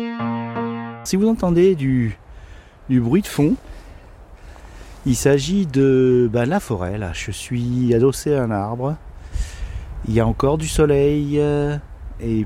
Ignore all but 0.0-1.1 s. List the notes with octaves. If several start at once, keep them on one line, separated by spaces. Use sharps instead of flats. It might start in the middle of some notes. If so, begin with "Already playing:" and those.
Already playing: A#3
A#2
A#3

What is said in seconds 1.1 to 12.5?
si vous entendez du, du bruit de fond, il s'agit de bah, la forêt, là. Je suis adossé à un arbre. Il y a encore du soleil. euh, Et